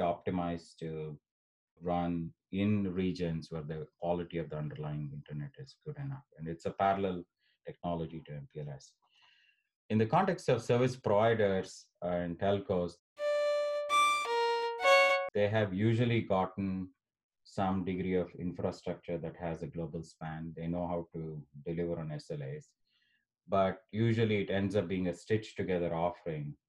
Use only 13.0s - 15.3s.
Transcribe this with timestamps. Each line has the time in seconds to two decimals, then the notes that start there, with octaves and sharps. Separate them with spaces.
13.19 D5
13.90 D6
14.27 A#4
14.80 C#5 F#5